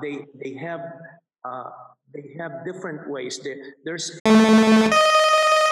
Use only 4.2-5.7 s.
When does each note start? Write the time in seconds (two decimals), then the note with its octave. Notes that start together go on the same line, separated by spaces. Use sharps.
4.26 A3
4.92 D#5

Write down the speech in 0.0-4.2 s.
they, they, have, uh, they have different ways. There, there's